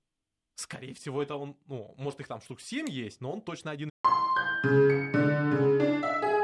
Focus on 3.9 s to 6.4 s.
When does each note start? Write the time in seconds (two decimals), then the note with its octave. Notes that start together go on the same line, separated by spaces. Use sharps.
4.04 C6
4.36 G6
4.64 C#3
4.90 C#7
5.14 D3
5.51 C#3
5.80 D4
6.03 E5
6.22 G#4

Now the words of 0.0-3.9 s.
Скорее всего, это он, ну, может, их там штук 7 есть, но он точно один